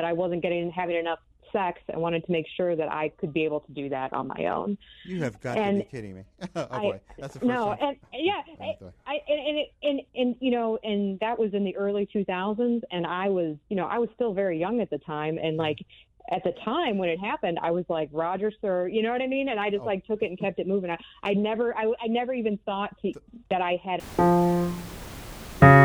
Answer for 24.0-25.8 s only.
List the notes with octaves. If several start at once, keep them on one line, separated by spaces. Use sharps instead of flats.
F3
C#3 F#4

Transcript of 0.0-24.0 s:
i wasn't getting having enough sex, I wanted to make sure that I could be able to do that on my own. You have got and to be kidding me! oh I, boy, that's the first no, time. and yeah, oh, I, I, and, and and and you know, and that was in the early 2000s, and I was, you know, I was still very young at the time, and like at the time when it happened, I was like, Roger, sir, you know what I mean? And I just oh. like took it and kept it moving. I, I never, I, I never even thought to, that I had